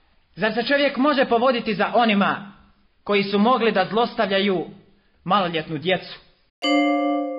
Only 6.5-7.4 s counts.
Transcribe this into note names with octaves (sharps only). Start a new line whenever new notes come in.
D4 C5 C#5 F5